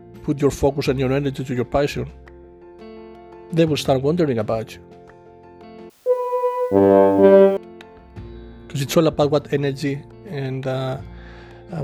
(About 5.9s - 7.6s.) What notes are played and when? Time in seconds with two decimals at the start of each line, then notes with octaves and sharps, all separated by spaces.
6.07 B4
6.72 G2
7.18 G3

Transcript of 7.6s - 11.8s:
Because it's all about what energy and uh, uh,